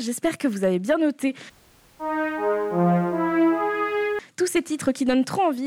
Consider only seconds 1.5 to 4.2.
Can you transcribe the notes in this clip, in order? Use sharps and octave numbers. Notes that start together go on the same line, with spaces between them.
D#4
G#3
F3
E4
G#4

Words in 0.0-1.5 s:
J'espère que vous avez bien noté